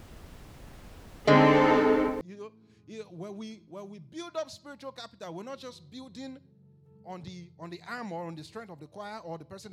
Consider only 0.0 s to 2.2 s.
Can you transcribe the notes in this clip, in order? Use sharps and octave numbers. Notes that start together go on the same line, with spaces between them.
D3 G#3 C4 D#4 A4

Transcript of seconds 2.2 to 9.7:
You know, when we when we build up spiritual capital, we're not just building on the on the arm or on the strength of the choir or the person